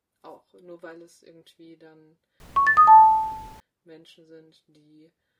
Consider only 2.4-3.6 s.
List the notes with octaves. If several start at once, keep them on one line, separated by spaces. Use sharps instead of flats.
C#6
A6
D#6
A5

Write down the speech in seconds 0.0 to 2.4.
auch nur weil es irgendwie dann